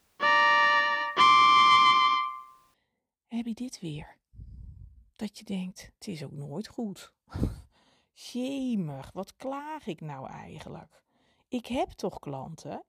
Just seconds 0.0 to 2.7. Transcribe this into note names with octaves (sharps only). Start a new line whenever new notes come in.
D5 A#5
C6 D6